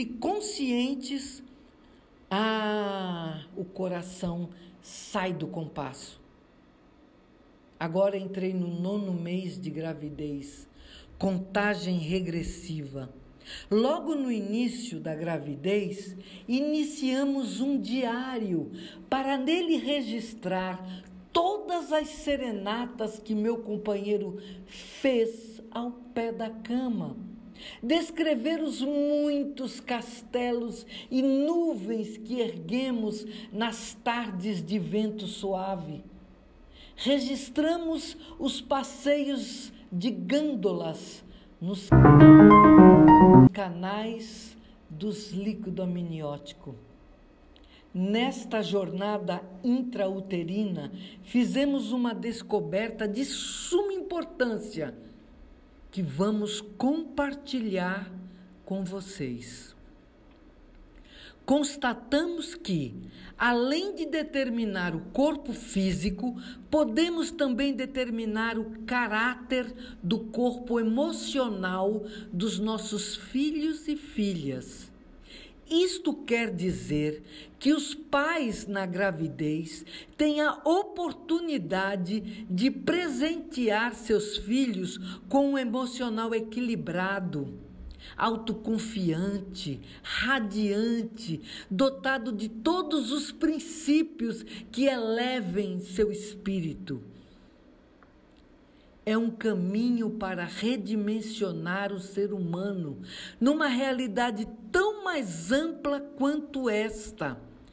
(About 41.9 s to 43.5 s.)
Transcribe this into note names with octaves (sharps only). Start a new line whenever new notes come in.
C2
D3
D#4
G#3
C6
D#4
F#3
D#3
A#5
F#3
C3